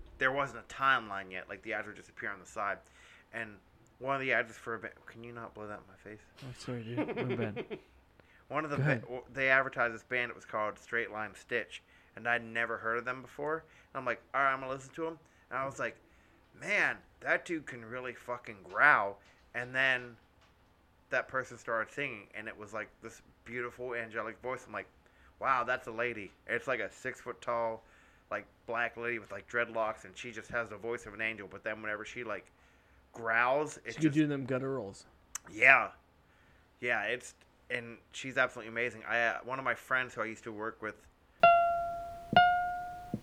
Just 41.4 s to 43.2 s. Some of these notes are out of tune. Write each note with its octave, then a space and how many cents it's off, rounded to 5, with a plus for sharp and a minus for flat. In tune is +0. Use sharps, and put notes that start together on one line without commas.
F5 -30
F5 +35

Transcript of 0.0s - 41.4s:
There wasn't a timeline yet. Like the ads would just appear on the side, and one of the ads for a. band. Can you not blow that in my face? oh, sorry, dude. My bad. One of the ba- they advertised this band. It was called Straight Line Stitch, and I'd never heard of them before. And I'm like, all right, I'm gonna listen to them. And I was like, man, that dude can really fucking growl. And then that person started singing, and it was like this beautiful angelic voice. I'm like, wow, that's a lady. It's like a six foot tall, like black lady with like dreadlocks, and she just has the voice of an angel. But then whenever she like growls, it's She could just do them gutter rolls. yeah, yeah. It's and she's absolutely amazing. I uh, one of my friends who I used to work with